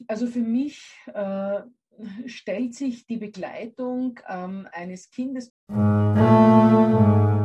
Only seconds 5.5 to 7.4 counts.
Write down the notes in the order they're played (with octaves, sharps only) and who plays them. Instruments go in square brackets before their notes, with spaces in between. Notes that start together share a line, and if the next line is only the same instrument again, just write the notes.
[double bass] G#2
A#2 A3
G#2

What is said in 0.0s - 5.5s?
also für mich äh, stellt sich die Begleitung ähm, eines Kindes